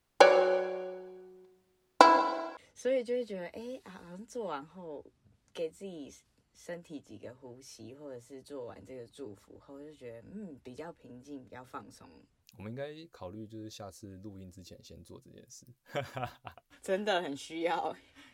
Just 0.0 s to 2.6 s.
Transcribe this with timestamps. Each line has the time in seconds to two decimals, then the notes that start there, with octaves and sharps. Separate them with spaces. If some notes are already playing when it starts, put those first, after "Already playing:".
0.20 F#3 C#5 D5
2.01 E4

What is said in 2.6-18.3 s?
所以就会觉得哎，好像做完后给自己身体几个呼吸，或者是做完这个祝福后，就觉得嗯比较平静，比较放松。我们应该考虑，就是下次录音之前先做这件事，真的很需要。